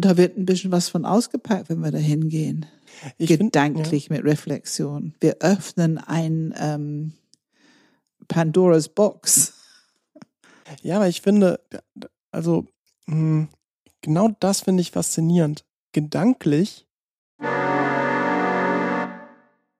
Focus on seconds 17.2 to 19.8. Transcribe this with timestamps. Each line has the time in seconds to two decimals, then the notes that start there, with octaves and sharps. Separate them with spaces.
17.42 C#3 F#3 A#3 B3 D4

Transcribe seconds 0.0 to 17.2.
da wird ein bisschen was von ausgepackt, wenn wir da hingehen. Gedanklich find, ja. mit Reflexion. Wir öffnen ein ähm, Pandoras Box. Ja, aber ich finde, also hm, genau das finde ich faszinierend. Gedanklich